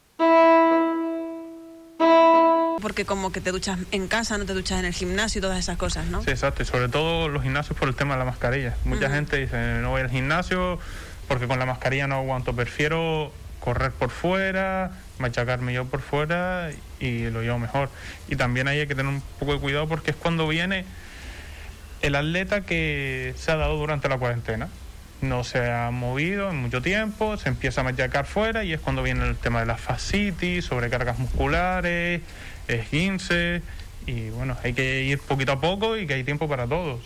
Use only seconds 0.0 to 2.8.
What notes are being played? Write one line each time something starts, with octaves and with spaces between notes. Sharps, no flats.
E4
E4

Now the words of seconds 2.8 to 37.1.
porque como que te duchas en casa, no te duchas en el gimnasio y todas esas cosas, ¿no? Sí, exacto, y sobre todo los gimnasios por el tema de la mascarilla. Mucha gente dice, no voy al gimnasio porque con la mascarilla no aguanto, prefiero correr por fuera, machacarme yo por fuera y lo llevo mejor. Y también ahí hay que tener un poco de cuidado porque es cuando viene el atleta que se ha dado durante la cuarentena. No se ha movido en mucho tiempo, se empieza a machacar fuera y es cuando viene el tema de la fascitis, sobrecargas musculares, esguince. Y bueno, hay que ir poquito a poco y que hay tiempo para todo.